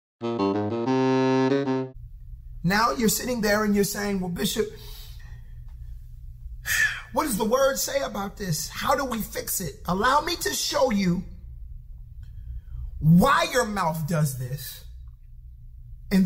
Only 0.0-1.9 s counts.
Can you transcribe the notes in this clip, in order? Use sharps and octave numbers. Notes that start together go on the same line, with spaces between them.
A#2
G2
G#2
A#2
C3
C#3
C3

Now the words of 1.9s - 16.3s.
Now you're sitting there and you're saying, well, Bishop, what does the word say about this? How do we fix it? Allow me to show you why your mouth does this and